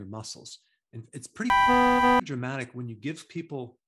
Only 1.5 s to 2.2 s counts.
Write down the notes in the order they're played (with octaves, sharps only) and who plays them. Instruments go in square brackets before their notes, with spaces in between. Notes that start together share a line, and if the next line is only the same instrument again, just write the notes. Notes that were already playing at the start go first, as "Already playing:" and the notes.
Already playing: [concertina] G5 B5
B3
B3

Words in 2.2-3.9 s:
dramatic when you give people